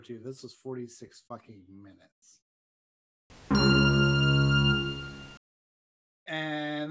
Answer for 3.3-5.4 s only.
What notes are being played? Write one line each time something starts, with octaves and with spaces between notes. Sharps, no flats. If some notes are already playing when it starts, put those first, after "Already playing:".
C#2 F6